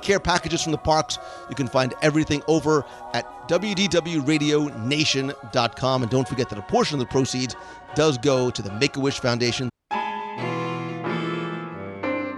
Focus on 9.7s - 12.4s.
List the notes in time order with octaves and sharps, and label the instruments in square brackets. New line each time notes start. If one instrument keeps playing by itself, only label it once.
[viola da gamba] G#3 [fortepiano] G#5 A5 B5
[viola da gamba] B2 E3 F4
[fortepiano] E3 F3 [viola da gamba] G#3 A#3 A4
[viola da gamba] G2
[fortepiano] C4 D4